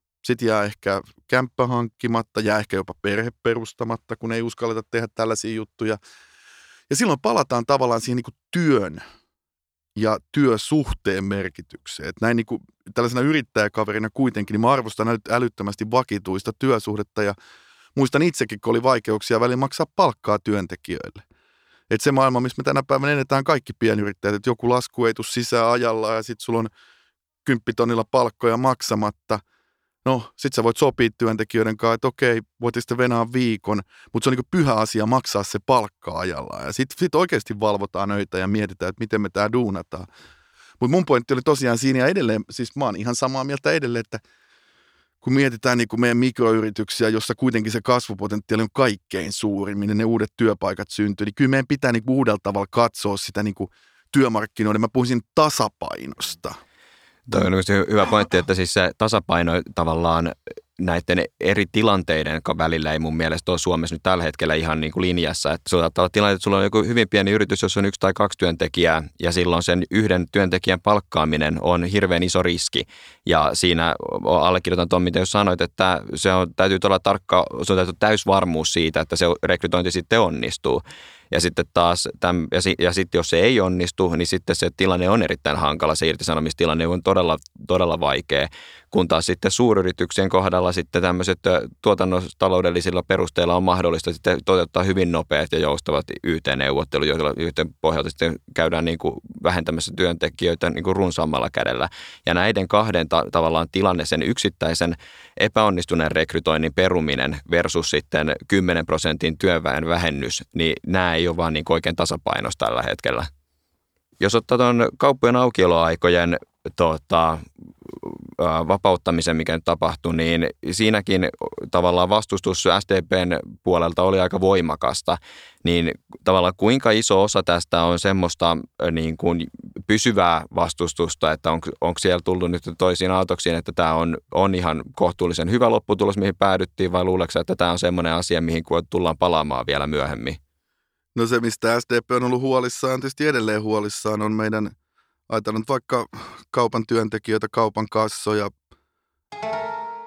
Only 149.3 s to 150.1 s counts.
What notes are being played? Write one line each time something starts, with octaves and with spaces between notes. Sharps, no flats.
G#4
A3
A#4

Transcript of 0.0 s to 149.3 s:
sitten jää ehkä kämppä hankkimatta, jää ehkä jopa perhe perustamatta, kun ei uskalleta tehdä tällaisia juttuja. Ja silloin palataan tavallaan siihen niin työn ja työsuhteen merkitykseen. Että näin niin kuin, tällaisena yrittäjäkaverina kuitenkin, niin mä arvostan älyttömästi vakituista työsuhdetta ja muistan itsekin, kun oli vaikeuksia välillä maksaa palkkaa työntekijöille. Että se maailma, missä me tänä päivänä enetään kaikki pienyrittäjät, että joku lasku ei tule sisään ajalla ja sitten sulla on kymppitonnilla palkkoja maksamatta. No, sit sä voit sopia työntekijöiden kanssa, että okei, voit sitten venaa viikon, mutta se on niin pyhä asia maksaa se palkka ajalla. Ja sitten sit oikeasti valvotaan öitä ja mietitään, että miten me tämä duunataan. Mutta mun pointti oli tosiaan siinä ja edelleen, siis mä oon ihan samaa mieltä edelleen, että kun mietitään niin kuin meidän mikroyrityksiä, jossa kuitenkin se kasvupotentiaali on kaikkein suurin, minne ne uudet työpaikat syntyy, niin kyllä meidän pitää niin kuin uudella tavalla katsoa sitä niin kuin työmarkkinoiden, mä puhuisin tasapainosta. Tuo on hyvä pointti, että siis se tasapaino tavallaan näiden eri tilanteiden välillä ei mun mielestä ole Suomessa nyt tällä hetkellä ihan niin kuin linjassa. Että saattaa olla tilanne, että sulla on joku hyvin pieni yritys, jossa on yksi tai kaksi työntekijää ja silloin sen yhden työntekijän palkkaaminen on hirveän iso riski. Ja siinä allekirjoitan tuon, mitä jos sanoit, että se on, täytyy olla tarkka, se on täysvarmuus siitä, että se rekrytointi sitten onnistuu. Ja sitten taas, täm, ja, si, ja sitten jos se ei onnistu, niin sitten se tilanne on erittäin hankala. Se irtisanomistilanne on todella, todella vaikea. Kun taas sitten suuryrityksien kohdalla sitten tämmöiset tuotannostaloudellisilla perusteilla on mahdollista sitten toteuttaa hyvin nopeat ja joustavat YT-neuvottelut, joilla yhteen pohjalta sitten käydään niin kuin vähentämässä työntekijöitä niin kuin runsaammalla kädellä. Ja näiden kahden ta- tavallaan tilanne, sen yksittäisen epäonnistuneen rekrytoinnin peruminen versus sitten 10 prosentin työväen vähennys, niin nämä ei ole vaan niin oikein tasapainossa tällä hetkellä. Jos ottaa tuon kauppojen aukioloaikojen tota, vapauttamisen, mikä nyt tapahtui, niin siinäkin tavallaan vastustus SDPn puolelta oli aika voimakasta. Niin tavallaan kuinka iso osa tästä on semmoista niin kuin pysyvää vastustusta, että on, onko siellä tullut nyt toisiin autoksiin, että tämä on, on ihan kohtuullisen hyvä lopputulos, mihin päädyttiin, vai luuleeko että tämä on semmoinen asia, mihin tullaan palaamaan vielä myöhemmin? No se, mistä SDP on ollut huolissaan, tietysti edelleen huolissaan, on meidän, ajatellaan vaikka kaupan työntekijöitä, kaupan kassoja,